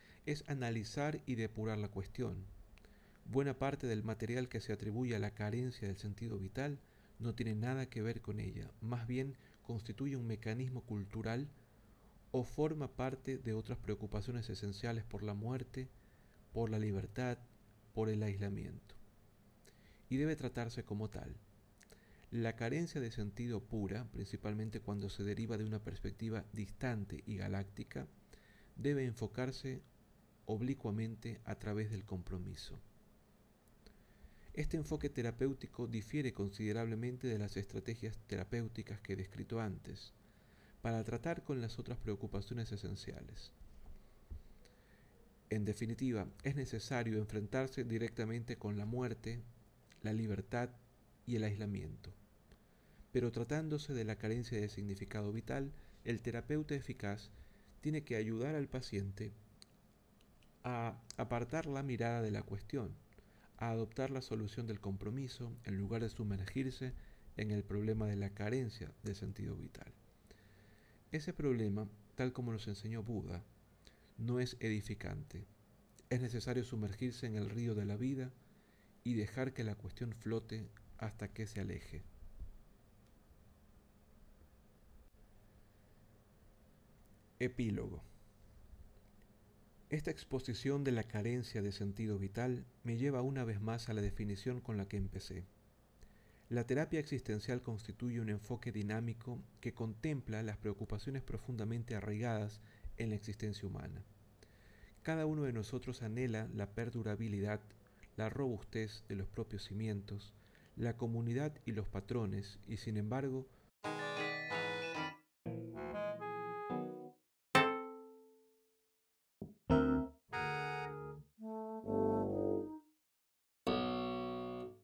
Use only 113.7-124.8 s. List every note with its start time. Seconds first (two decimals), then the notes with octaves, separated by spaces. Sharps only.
113.84 B2 D#3 G#3
113.99 D5 A6
114.17 D#3 G#4 F#5 B6 D#7
114.50 G#2 B2 E3 B4 C#5
114.82 E3 D#7 E7
114.94 F2 D#3 C#4 D5 B5
115.46 A#2 E3 F3
115.74 D2
115.93 G#3
116.21 G#4
116.70 D#3 F#3 B3
117.55 C4 A4
119.70 D2 C4 A#4 E5
120.33 D2 G#4 A#4 F#5 G#5 A#5
121.39 A3
121.84 G1 A3
122.31 D#4
123.67 B1